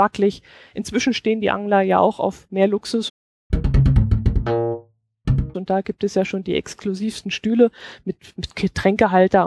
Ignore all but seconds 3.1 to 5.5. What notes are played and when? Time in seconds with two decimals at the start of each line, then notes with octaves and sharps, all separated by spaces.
3.53 D#3
3.64 D3
3.74 C#3
3.86 C3
3.96 A2
4.11 A2
4.26 A#2
4.36 A2
4.46 A#2
5.27 B2
5.38 D#3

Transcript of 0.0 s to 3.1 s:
wackelig. Inzwischen stehen die Angler ja auch auf mehr Luxus